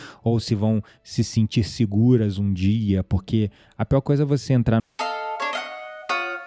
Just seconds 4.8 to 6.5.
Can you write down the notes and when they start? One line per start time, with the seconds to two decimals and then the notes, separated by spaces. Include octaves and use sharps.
4.99 A4 D#5 F5
5.40 D4 C#5
5.53 D#5 F5 F#5
6.09 F4 C#5 F#5 D#6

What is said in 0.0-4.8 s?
ou se vão se sentir seguras um dia, porque a pior coisa é você entrar